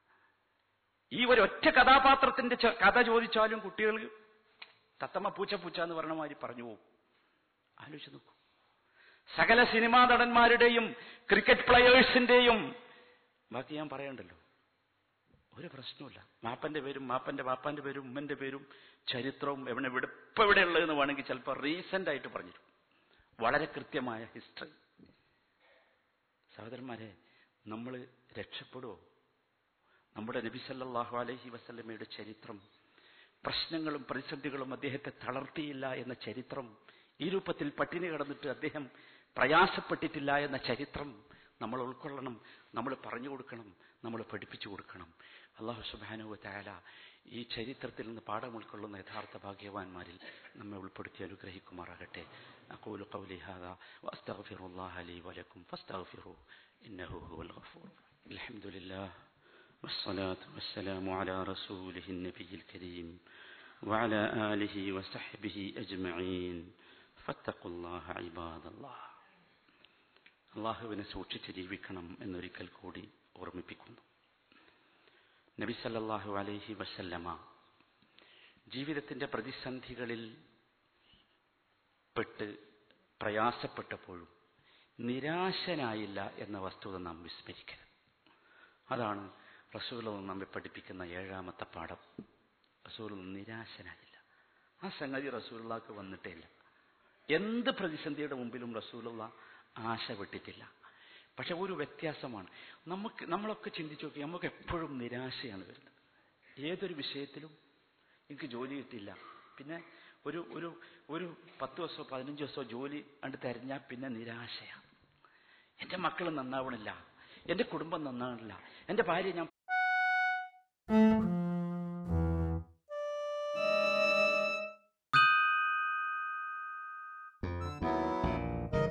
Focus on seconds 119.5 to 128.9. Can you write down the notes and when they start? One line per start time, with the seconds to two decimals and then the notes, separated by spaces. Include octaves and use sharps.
119.70 F#5
120.89 A3
121.23 F3
122.06 E2
122.90 D5
123.58 G#3 D#5 E6
125.13 D#6 F#6 G6 D#7 F#7
127.43 F2
127.61 D3 E6
127.82 D#2 F#3 B3 E4
128.23 A#1 E2 A#2
128.73 G1 C#3 E3 A#4 D#5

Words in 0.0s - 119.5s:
ഈ ഒരു ഒറ്റ കഥാപാത്രത്തിന്റെ കഥ ചോദിച്ചാലും കുട്ടികൾ തത്തമ്മ പൂച്ച പൂച്ച എന്ന് പറഞ്ഞ മാതിരി പറഞ്ഞു പോകും ആലോചിച്ച് നോക്കൂ. സകല സിനിമാ നടന്മാരുടെയും ക്രിക്കറ്റ് പ്ലെയേഴ്സിന്റെയും ബാക്കി ഞാൻ പറയണ്ടല്ലോ. ഒരു പ്രശ്നമില്ല മാപ്പന്റെ പേരും മാപ്പന്റെ വാപ്പാന്റെ പേരും ഉമ്മന്റെ പേരും ചരിത്രവും എവിടെ എവിടെ ഇപ്പൊ എവിടെ ഉള്ളതെന്ന് വേണമെങ്കിൽ ചിലപ്പോൾ റീസെന്റ് ആയിട്ട് പറഞ്ഞിരും വളരെ കൃത്യമായ ഹിസ്റ്ററി സഹോദരന്മാരെ നമ്മൾ രക്ഷപ്പെടുമോ നമ്മുടെ നബി സല്ലല്ലാഹു അലൈഹി വസല്ലമയുടെ ചരിത്രം പ്രശ്നങ്ങളും പ്രതിസന്ധികളും അദ്ദേഹത്തെ തളർത്തിയില്ല എന്ന ചരിത്രം ഈ രൂപത്തിൽ പട്ടിണി കടന്നിട്ട് അദ്ദേഹം പ്രയാസപ്പെട്ടിട്ടില്ല എന്ന ചരിത്രം നമ്മൾ ഉൾക്കൊള്ളണം നമ്മൾ പറഞ്ഞു കൊടുക്കണം നമ്മൾ പഠിപ്പിച്ചു കൊടുക്കണം അള്ളാഹു സുബാനുവ താല ഈ ചരിത്രത്തിൽ നിന്ന് പാഠം ഉൾക്കൊള്ളുന്ന യഥാർത്ഥ ഭാഗ്യവാന്മാരിൽ നമ്മെ ഉൾപ്പെടുത്തി അനുഗ്രഹിക്കുമാറാകട്ടെ അഖൂലു ഖൗലി ഹാദാ വഅസ്തഗ്ഫിറുല്ലാഹ ലീ വലക്കും ഫസ്തഗ്ഫിറു ഇന്നഹു ഹുവൽ ഗഫൂർ അൽഹംദുലില്ലാഹ് والصلاة والسلام على رسوله النبي الكريم وعلى آله وصحبه أجمعين فاتقوا الله عباد الله അള്ളാഹുവിനെ സൂക്ഷിച്ച് ജീവിക്കണം എന്നൊരിക്കൽ കൂടി ഓർമ്മിപ്പിക്കുന്നു. നബിസല്ലാഹു അലൈഹി വസല്ലമ ജീവിതത്തിന്റെ പ്രതിസന്ധികളിൽ പെട്ട് പ്രയാസപ്പെട്ടപ്പോഴും നിരാശനായില്ല എന്ന വസ്തുത നാം വിസ്മരിക്കരുത്. അതാണ് റസൂൽ നമ്മെ പഠിപ്പിക്കുന്ന ഏഴാമത്തെ പാഠം. റസൂൽ നിരാശനായില്ല. ആ സംഗതി റസൂലുള്ളാക്ക് വന്നിട്ടേ ഇല്ല. എന്ത് പ്രതിസന്ധിയുടെ മുമ്പിലും റസൂലുള്ള ആശ വിട്ടിട്ടില്ല പക്ഷെ ഒരു വ്യത്യാസമാണ്. നമുക്ക് നമ്മളൊക്കെ ചിന്തിച്ചു നോക്കി നമുക്ക് എപ്പോഴും നിരാശയാണ് വരുന്നത്. ഏതൊരു വിഷയത്തിലും എനിക്ക് ജോലി കിട്ടില്ല പിന്നെ ഒരു ഒരു ഒരു പത്ത് ദിവസമോ പതിനഞ്ച് ദിവസമോ ജോലി കണ്ട് തിരഞ്ഞാൽ പിന്നെ നിരാശയാണ് എന്റെ മക്കൾ നന്നാവണില്ല. എന്റെ കുടുംബം നന്നാവണില്ല. എന്റെ ഭാര്യ ഞാൻ